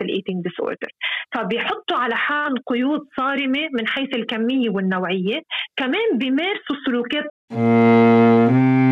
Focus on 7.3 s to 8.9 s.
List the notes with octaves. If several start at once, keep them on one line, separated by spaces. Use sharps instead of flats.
A#2
C3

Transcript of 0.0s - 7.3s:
ال eating disorder فبيحطوا على حالن قيود صارمة من حيث الكمية والنوعية. كمان بيمارسوا سلوكات